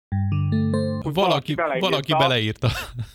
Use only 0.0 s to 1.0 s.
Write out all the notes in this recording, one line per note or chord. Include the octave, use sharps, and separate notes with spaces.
G2
D3
A3
A3 C5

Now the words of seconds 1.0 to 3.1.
valaki, valaki beleírta. Valaki beleírta.